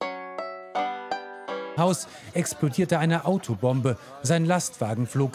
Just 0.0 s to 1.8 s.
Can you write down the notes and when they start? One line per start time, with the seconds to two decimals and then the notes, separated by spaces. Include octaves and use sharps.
0.01 F#3 C#4 C#5
0.38 E5
0.75 G3 B3 D4 F#5
1.11 G5
1.48 E3 G3 C#4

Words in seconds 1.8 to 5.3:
Haus explodierte eine Autobombe, sein Lastwagen flog